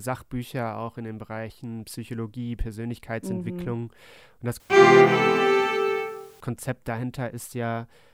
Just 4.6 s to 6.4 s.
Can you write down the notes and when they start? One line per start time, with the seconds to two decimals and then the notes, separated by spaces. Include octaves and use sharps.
4.73 C3 E3 G#3 B3 F4 G4
5.12 G4 A4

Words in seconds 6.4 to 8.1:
Konzept dahinter ist ja,